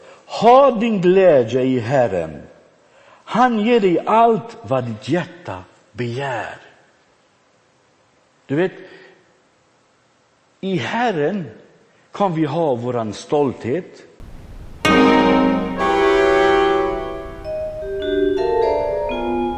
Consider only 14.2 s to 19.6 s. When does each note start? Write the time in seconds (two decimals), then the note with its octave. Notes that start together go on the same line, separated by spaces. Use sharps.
14.85 F#3 G#3 C4 D#4 A#4
15.79 F#3 E4 G4 B4 C#5
17.45 D#5
17.82 G4
18.00 D4 F#4 G4
18.37 A4 A#4 E5 F5 A5
18.61 G#4 B4 C5 D5 A#5
19.09 B3 F4 G#5